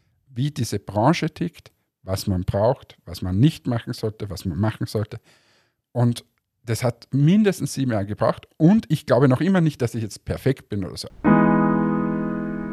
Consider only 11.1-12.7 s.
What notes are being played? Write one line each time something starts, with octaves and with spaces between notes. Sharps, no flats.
E3 G#3 B3 D#4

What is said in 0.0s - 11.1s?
wie diese Branche tickt, was man braucht, was man nicht machen sollte, was man machen sollte. Und das hat mindestens sieben Jahre gebraucht. Und ich glaube noch immer nicht, dass ich jetzt perfekt bin oder so.